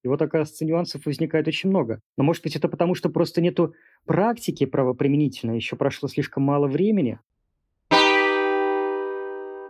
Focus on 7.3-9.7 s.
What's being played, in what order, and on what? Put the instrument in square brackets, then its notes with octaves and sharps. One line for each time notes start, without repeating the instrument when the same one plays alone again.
[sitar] D#4 G4 B4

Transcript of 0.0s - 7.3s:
И вот, оказывается, нюансов возникает очень много. Но, может быть, это потому, что просто нету практики правоприменительной, еще прошло слишком мало времени.